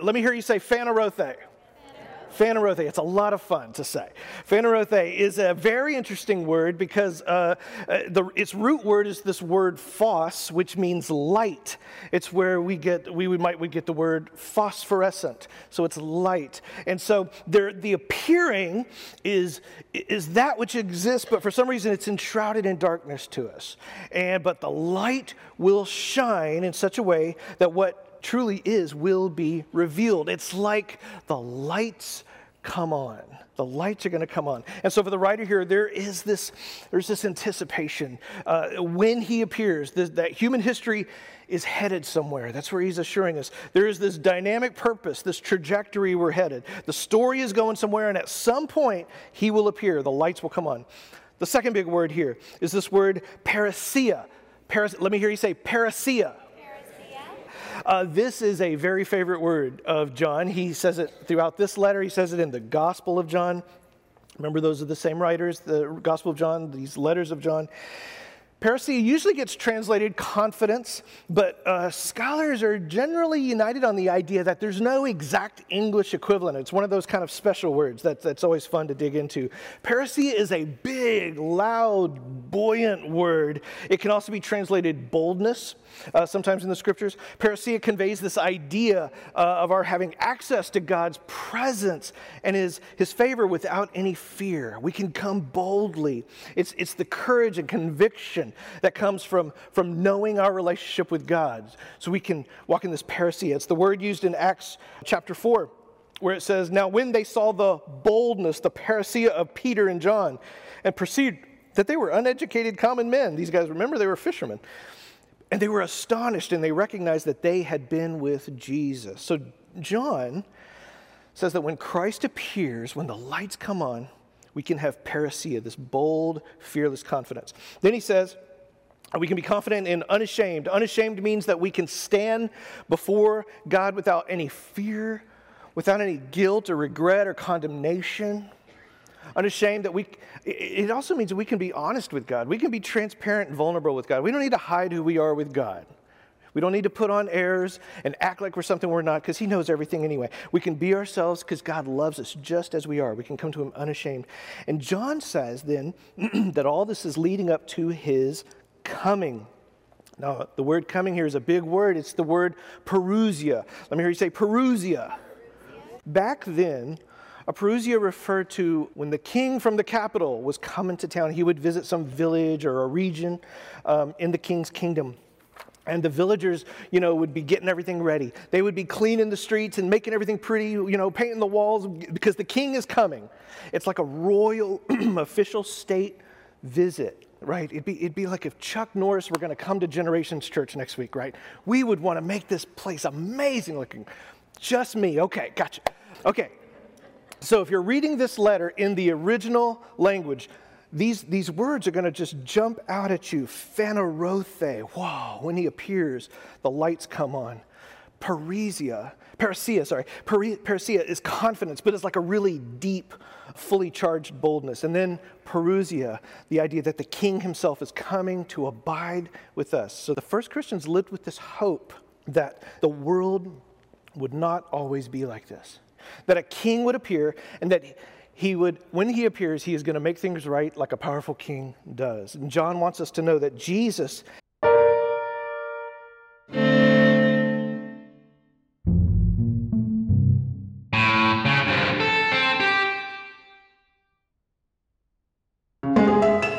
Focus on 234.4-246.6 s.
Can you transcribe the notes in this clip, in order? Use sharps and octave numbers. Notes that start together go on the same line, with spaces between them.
A#4 D5
D3 A3 C4
G#1 F2 A2 F3
G#1
A#2
A3
G2 C3
A2
C#3
G2 F3
A4
C4
G4
C#3
G#3
G#4
E5
E7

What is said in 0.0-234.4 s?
Let me hear you say phanerothe. Phanerothe. It's a lot of fun to say. Phanerothe is a very interesting word because uh, uh, the, its root word is this word phos, which means light. It's where we get we, might we get the word phosphorescent. So it's light, and so there, the appearing is is that which exists, but for some reason it's enshrouded in darkness to us. And but the light will shine in such a way that what truly is will be revealed. It's like the lights come on. The lights are going to come on. And so for the writer here, there is this, there's this anticipation. Uh, when he appears, this, that human history is headed somewhere. That's where he's assuring us. There is this dynamic purpose, this trajectory we're headed. The story is going somewhere, and at some point, he will appear. The lights will come on. The second big word here is this word parrhesia. Paras- let me hear you say parrhesia. Uh, this is a very favorite word of John. He says it throughout this letter, he says it in the Gospel of John. Remember, those are the same writers, the Gospel of John, these letters of John. Parrhesia usually gets translated confidence, but uh, scholars are generally united on the idea that there's no exact English equivalent. It's one of those kind of special words that, that's always fun to dig into. Parrhesia is a big, loud, buoyant word. It can also be translated boldness, uh, sometimes in the scriptures. Parrhesia conveys this idea uh, of our having access to God's presence and his, his favor without any fear. We can come boldly. It's, it's the courage and conviction that comes from, from knowing our relationship with God. So we can walk in this parrhesia. It's the word used in Acts chapter 4, where it says, Now when they saw the boldness, the parrhesia of Peter and John, and perceived that they were uneducated common men. These guys, remember, they were fishermen. And they were astonished and they recognized that they had been with Jesus. So John says that when Christ appears, when the lights come on, we can have parrhesia, this bold, fearless confidence. Then he says, we can be confident and unashamed. Unashamed means that we can stand before God without any fear, without any guilt or regret or condemnation. Unashamed that we, it also means we can be honest with God. We can be transparent and vulnerable with God. We don't need to hide who we are with God. We don't need to put on airs and act like we're something we're not because He knows everything anyway. We can be ourselves because God loves us just as we are. We can come to Him unashamed. And John says then that all this is leading up to His coming. Now, the word coming here is a big word. It's the word parousia. Let me hear you say parousia. Back then, a parousia referred to when the king from the capital was coming to town. He would visit some village or a region um, in the king's kingdom. And the villagers, you know, would be getting everything ready. They would be cleaning the streets and making everything pretty, you know, painting the walls because the king is coming. It's like a royal official state visit, right? It'd be, it'd be like if Chuck Norris were going to come to Generations Church next week, right? We would want to make this place amazing looking. Just me. Okay, gotcha. Okay. So if you're reading this letter in the original language, these, these words are going to just jump out at you. Phanerothe. Wow, when he appears, the lights come on. Parisia, parousia, sorry, parousia is confidence, but it's like a really deep, fully charged boldness. And then parousia, the idea that the king himself is coming to abide with us. So the first Christians lived with this hope that the world would not always be like this, that a king would appear and that he would, when he appears, he is going to make things right like a powerful king does. And John wants us to know that Jesus